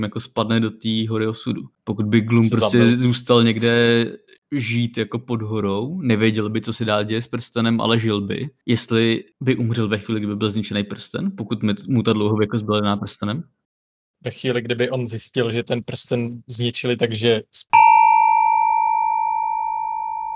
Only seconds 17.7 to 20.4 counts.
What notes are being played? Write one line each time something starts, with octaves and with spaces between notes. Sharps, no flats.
A5 A#5 D7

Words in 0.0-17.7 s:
jako spadne do té hory osudu. Pokud by Glum prostě zabil. zůstal někde žít jako pod horou, nevěděl by, co se dál děje s prstenem, ale žil by. Jestli by umřel ve chvíli, kdyby byl zničený prsten, pokud mu ta dlouhověkost byla daná prstenem? Ve chvíli, kdyby on zjistil, že ten prsten zničili, takže